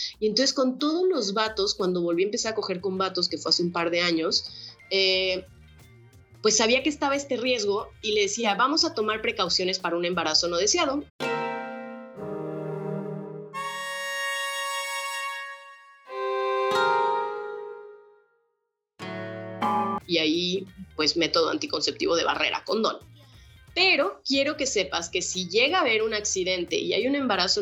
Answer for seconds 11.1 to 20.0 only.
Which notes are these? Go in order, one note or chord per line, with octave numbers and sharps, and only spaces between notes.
A#3 C4 A#4 E5
D#3 G3 G#4
C#5 A#5 C#6
G4 C5
G#4 A#4
A2 F#3
G3 A3 G#5 B5 C6 D6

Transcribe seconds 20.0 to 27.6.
Y ahí, pues método anticonceptivo de barrera, condón. Pero quiero que sepas que si llega a haber un accidente y hay un embarazo